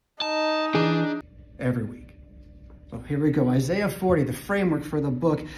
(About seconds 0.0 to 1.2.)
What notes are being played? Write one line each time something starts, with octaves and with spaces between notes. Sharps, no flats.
D#4 A5
E3 D4 G#4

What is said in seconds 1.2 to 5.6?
every week. So here we go. Isaiah 40, the framework for the book.